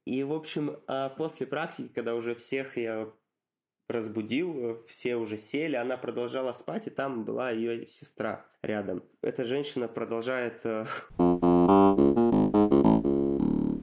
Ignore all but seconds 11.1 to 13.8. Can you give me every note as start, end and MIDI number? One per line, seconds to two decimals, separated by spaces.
11.19 11.33 41
11.42 11.64 41
11.68 11.91 43
11.97 12.10 37
12.16 12.29 46
12.32 12.46 32
12.54 12.64 44
12.71 12.80 37
12.84 12.97 33
13.04 13.34 37
13.39 13.75 26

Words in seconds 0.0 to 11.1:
И, в общем, а после практики, когда уже всех я разбудил, все уже сели, она продолжала спать, и там была ее сестра рядом. Эта женщина продолжает э,